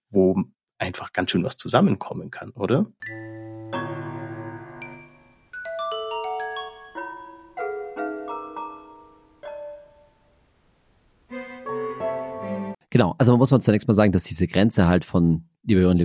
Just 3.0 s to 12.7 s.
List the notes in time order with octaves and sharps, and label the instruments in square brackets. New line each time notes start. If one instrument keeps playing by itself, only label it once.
[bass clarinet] A2 [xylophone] A6 B6
[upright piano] G1 B2 G#6 [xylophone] C#5 A#5 C#6
[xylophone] D7
F#6
E5
D6
A4
A#5
F#5
G#6
C#6
[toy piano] E4 F4 C#5 B5
G#4 A4 B4 F5 F#5
C#4 D#4 G#4 B4 E5 F5
A#4 A#5 D6
A5 A#5 D6
D5 D#5 A5
[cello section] B3 C5
[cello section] C3 B3 [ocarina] A4 [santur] C#5 A#5
[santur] A3 [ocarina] C5 [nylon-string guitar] E5
[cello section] G#2 G3 G4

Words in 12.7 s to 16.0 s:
Genau, also man muss man zunächst mal sagen, dass diese Grenze halt von, liebe Hörerinnen,